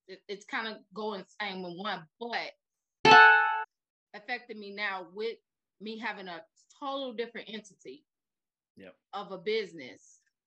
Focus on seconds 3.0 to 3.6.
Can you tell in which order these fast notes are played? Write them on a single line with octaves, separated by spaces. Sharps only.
A4 G#5 F#5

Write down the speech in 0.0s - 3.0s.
it it's kind of going same with one, but